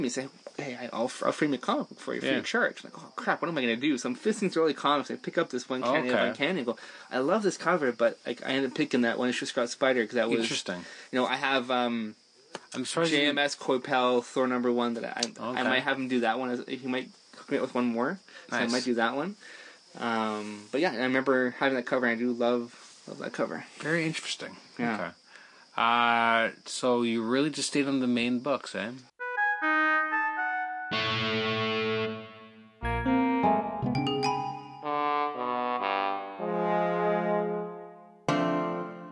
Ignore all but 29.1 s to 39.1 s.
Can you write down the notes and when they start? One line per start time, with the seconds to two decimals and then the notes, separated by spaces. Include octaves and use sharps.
29.20 B4
29.37 G#5
29.62 D#4
30.12 A5
30.38 F#5
30.93 A3 C#5
32.83 A#1 A#3 G#6
33.06 A#3 C4
33.43 G#3 A3
33.82 C3 G#3 B3
33.95 C#3 C4 D4 G5
34.07 G#4
34.23 G5 G#5 B5
34.84 D3
35.35 B2
35.80 G2
36.41 F3 G#3
38.28 F3 A3 C4 D4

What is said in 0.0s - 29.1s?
and said, "Hey, I'll, I'll frame a comic book for you, free Yeah. of charge." I'm like, oh crap, what am I going to do? So I'm fisting through all the comics. I pick up this one candy, Okay. one candy, and go, "I love this cover," but like, I ended up picking that one issue Scarlet Spider because that was Interesting. You know, I have um, I'm you- JMS Coipel Thor number one that I I might have him do that one. He might up with one more, so I might do that one. Um, but yeah, I remember having that cover. and I do love love that cover. Very interesting. Yeah. Okay. Uh, so you really just stayed on the main books, eh?